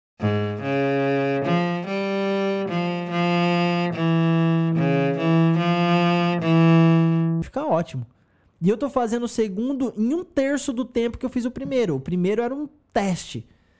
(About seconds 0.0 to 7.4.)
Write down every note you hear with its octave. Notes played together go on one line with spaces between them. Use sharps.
G#2
C#3
F3
G3
F3
F3
E3
C#3
E3
F3
E3